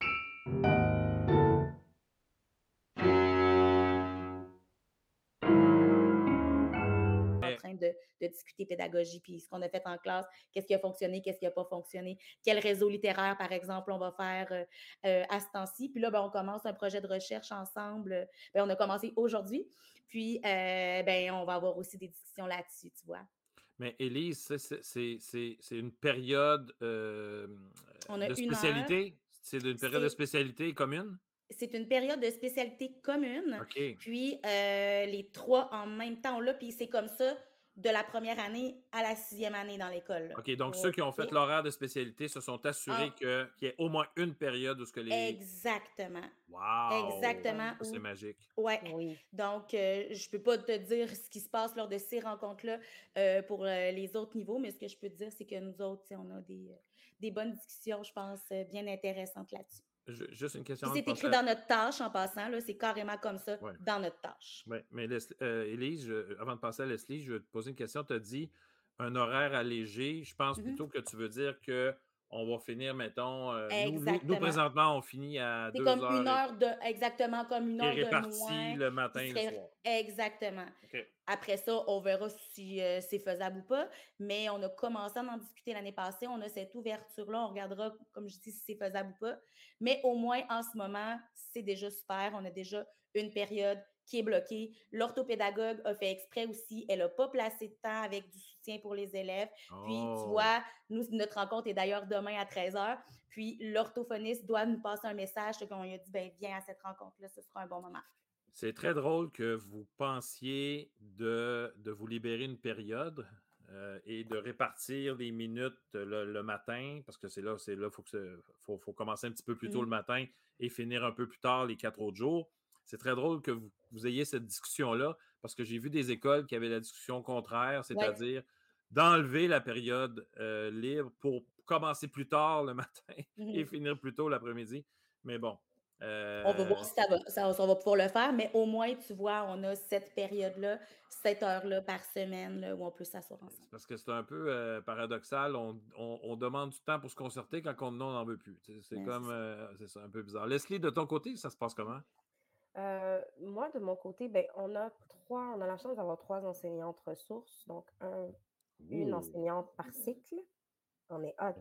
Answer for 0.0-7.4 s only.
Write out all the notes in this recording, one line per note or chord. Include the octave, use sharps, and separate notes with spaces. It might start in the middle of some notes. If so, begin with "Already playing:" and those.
E6 C#7 D7 E7 F7
F1
G#1 D#2 D#5 F#5 F#6 D7
F#1 E2 F#4 A4 A5 A6
F#2 F#3
G#2 D#3 F#3 G#3 E4 A#4 F5 G#5
D#2 G#3 C#4
E2 G2 F#5 A5 F6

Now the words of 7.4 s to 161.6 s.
Mais- en train de, de discuter pédagogie, puis ce qu'on a fait en classe, qu'est-ce qui a fonctionné, qu'est-ce qui n'a pas fonctionné, quel réseau littéraire, par exemple, on va faire à ce temps-ci. Puis là, ben, on commence un projet de recherche ensemble. Ben, on a commencé aujourd'hui. Puis, ben, on va avoir aussi des discussions là-dessus, tu vois. Mais Élise, c'est- une période euh, On a de spécialité? C'est une période de spécialité commune? C'est une période de spécialité commune. OK. Puis, euh, les trois en même temps, là, puis c'est comme ça de la première année à la sixième année dans l'école. OK, donc ceux qui ont fait l'horaire de spécialité se sont assurés Ah. que- qu'il y ait au moins une période où ce que les... Exactement. Wow! Exactement, C'est où- magique. Ouais. Oui. Donc, euh, je ne peux pas te dire ce qui se passe lors de ces rencontres-là euh, pour euh, les autres niveaux, mais ce que je peux te dire, c'est que nous autres, on a des, euh, des bonnes discussions, je pense, euh, bien intéressantes là-dessus. Je- juste une question. C'est écrit dans notre tâche en passant, c'est carrément comme ça Ouais. dans notre tâche. Ouais, mais Leslie- euh, avant de passer à Leslie, je vais te poser une question. Tu as dit un horaire allégé. Je pense Mhm. plutôt que tu veux dire que on va finir, mettons. euh, nous- nous, nous, Exactement. présentement, on finit à C'est deux comme heures une heure de, exactement comme une heure de réparti moins. le matin et le soir. Exactement. Après ça, on verra si euh, c'est faisable ou pas. Mais on a commencé à en discuter l'année passée. On a cette ouverture-là. On regardera, comme je dis, si c'est faisable ou pas. Mais au moins, en ce moment, c'est déjà super. On a déjà une période qui est bloqué. L'orthopédagogue a fait exprès aussi. Elle n'a pas placé de temps avec du soutien pour les élèves. Puis, tu oh. vois, nous, notre rencontre est d'ailleurs demain à 13h. Puis, l'orthophoniste doit nous passer un message qu'on lui a dit, ben, viens à cette rencontre-là, ce sera un bon moment. C'est très drôle que vous pensiez de, de vous libérer une période euh, et de répartir les minutes le, matin, parce que c'est là, c'est là, il faut, faut, commencer un petit peu plus tôt le mmh. matin et finir un peu plus tard les quatre autres jours. C'est très drôle que vous, ayez cette discussion-là, parce que j'ai vu des écoles qui avaient la discussion contraire, c'est-à-dire d'enlever la période euh, libre pour commencer plus tard le matin et mmh finir plus tôt l'après-midi. Mais bon, on va voir euh, si ça va, ça, va pouvoir le faire, mais au moins, tu vois, on a cette période-là, cette heure-là par semaine où on peut s'asseoir ensemble. Parce que c'est un peu euh, paradoxal. On, demande du temps pour se concerter quand on n'en veut plus. C'est comme, euh, c'est un peu bizarre. Leslie, de ton côté, ça se passe comment? Moi, de mon côté, ben, on a trois, on a la chance d'avoir trois enseignantes ressources, donc une enseignante par cycle. On est hot,